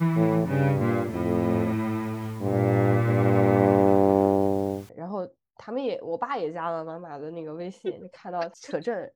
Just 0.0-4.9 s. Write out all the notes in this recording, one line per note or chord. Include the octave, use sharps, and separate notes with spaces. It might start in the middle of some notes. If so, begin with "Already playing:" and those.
Already playing: E3
A2
G2 C#3
A#2
F2 A2
G2 A#2
G2